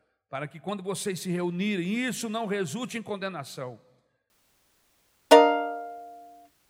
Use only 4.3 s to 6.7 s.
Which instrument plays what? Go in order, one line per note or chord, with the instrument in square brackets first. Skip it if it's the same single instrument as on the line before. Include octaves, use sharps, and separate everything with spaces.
[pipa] D4 A#4 D#5 F5